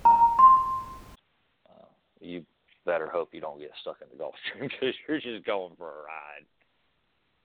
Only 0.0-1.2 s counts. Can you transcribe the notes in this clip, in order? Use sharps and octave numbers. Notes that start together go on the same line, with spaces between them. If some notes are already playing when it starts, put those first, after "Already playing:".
A#5
C6